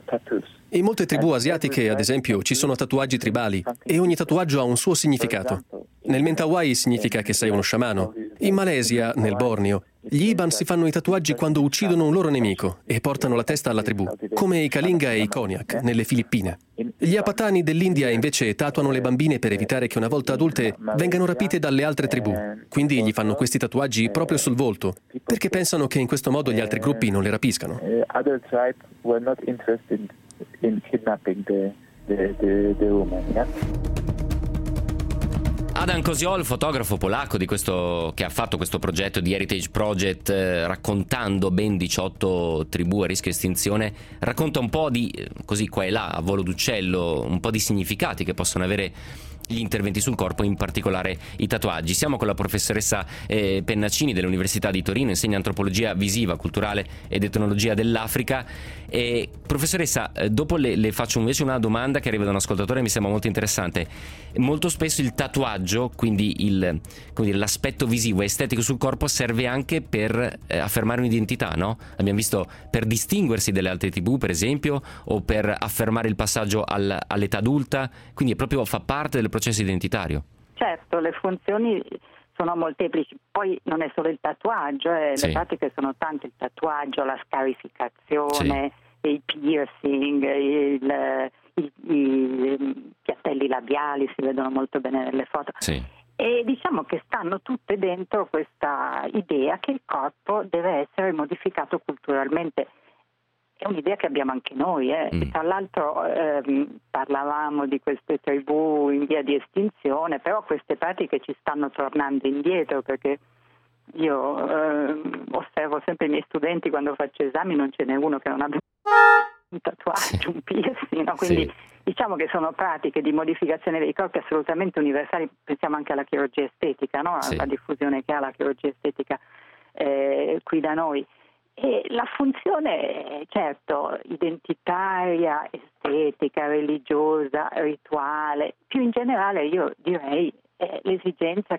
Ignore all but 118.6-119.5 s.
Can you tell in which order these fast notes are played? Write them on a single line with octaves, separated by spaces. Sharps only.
G#4 A#4 A5